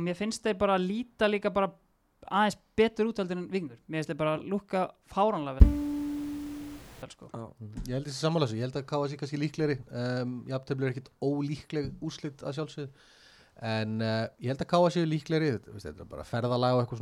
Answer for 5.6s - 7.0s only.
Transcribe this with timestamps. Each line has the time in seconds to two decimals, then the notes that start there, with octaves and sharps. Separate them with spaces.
5.61 D4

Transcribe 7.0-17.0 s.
vel sko. Já, ég held þessi sammála þessu, ég held að KSI kannski líklegri. Um, jafntefli er ekkit ólíkleg úslit að sjálfsögðu. En uh, ég held að KSI er líklegri. Þetta, veist, þetta er bara ferðalag og eitthvað